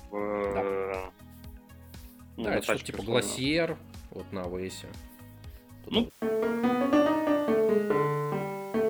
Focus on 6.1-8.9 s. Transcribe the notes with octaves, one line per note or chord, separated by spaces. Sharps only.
A3
A#3
B3
C#4
D4
D#4
D4
A3
G#3
D3
G3
A3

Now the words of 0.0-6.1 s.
в... Да, ну, да это что типа глассиер, вот на AWS. Ну,